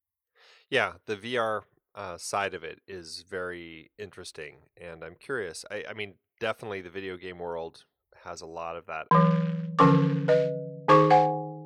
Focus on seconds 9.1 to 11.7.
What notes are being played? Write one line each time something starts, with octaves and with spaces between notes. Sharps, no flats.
E3 F#3
D3 E3 F3 C#4 A#4 D6
B4 D#5
D#3 D#4 G#4 C5 C#6 D6
C5 F#5 G#5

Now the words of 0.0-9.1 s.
Yeah, the VR uh, side of it is very interesting, and I'm curious. I, I mean, definitely the video game world has a lot of that.